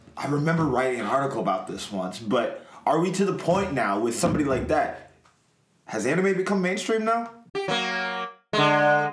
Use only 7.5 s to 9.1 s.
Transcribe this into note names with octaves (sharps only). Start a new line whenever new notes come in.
G4
F#3 A#3
D3 G#3